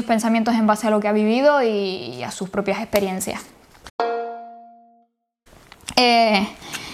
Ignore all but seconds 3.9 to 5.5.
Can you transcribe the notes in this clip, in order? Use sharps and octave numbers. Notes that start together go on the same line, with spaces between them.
A#3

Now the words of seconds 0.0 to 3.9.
pensamientos en base a lo que ha vivido y, a sus propias experiencias.